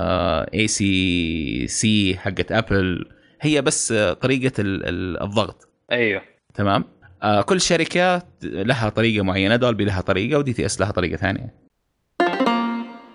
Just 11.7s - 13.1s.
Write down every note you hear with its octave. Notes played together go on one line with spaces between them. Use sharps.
F4
F3
G4
C4
A#3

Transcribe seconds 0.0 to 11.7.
WAV وال AAC حقت ابل هي بس طريقة ال- ال- الضغط. أيوه. تمام؟ آه كل شركة لها طريقة معينة دولبي لها طريقة و DTS لها طريقة ثانية.